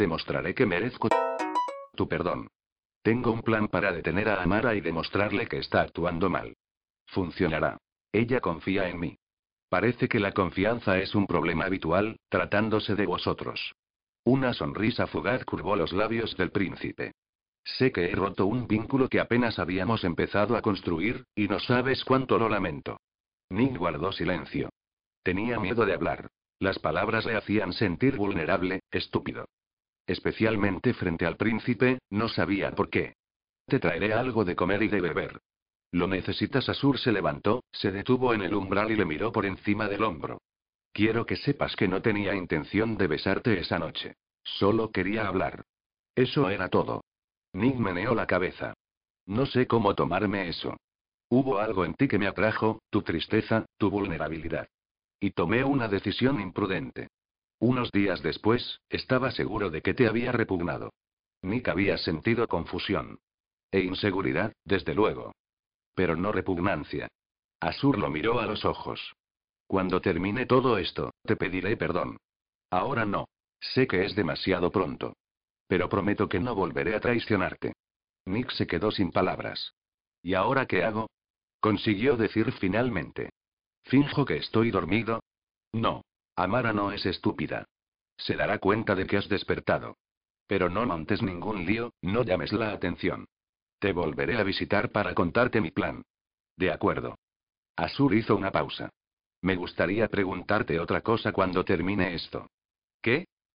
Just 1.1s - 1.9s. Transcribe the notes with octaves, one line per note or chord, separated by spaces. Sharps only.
C4 A#4 B4 E5
F#3 D#4 F#4
B5
C#5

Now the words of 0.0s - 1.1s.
demostraré que merezco